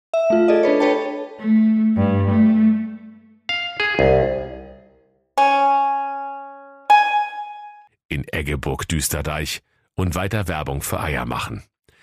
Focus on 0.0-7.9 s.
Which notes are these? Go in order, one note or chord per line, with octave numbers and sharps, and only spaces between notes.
E5
A3 F4
G#4 A4 D5 D#5
D4 A4 B4 C#5
A4 B4 C#5 G5 A5
A3
G2
A3
F5
G#4
C2
C#4
G#5